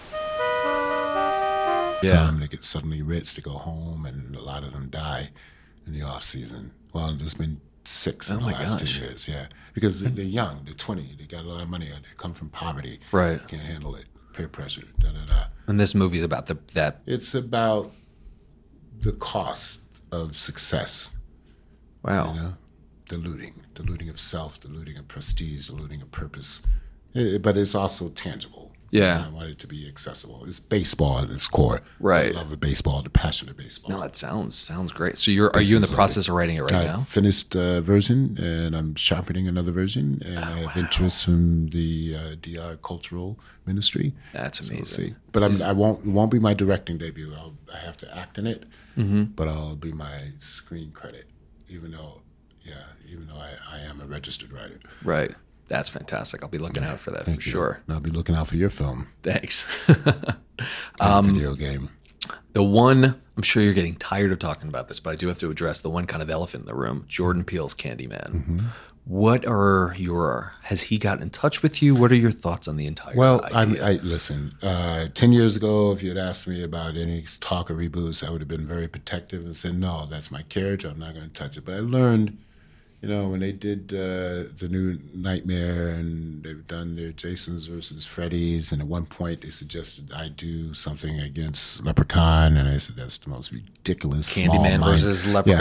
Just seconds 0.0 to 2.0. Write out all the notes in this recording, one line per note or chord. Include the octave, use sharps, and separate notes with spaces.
D#5
B4
D4
D#5
G4
D#5
F4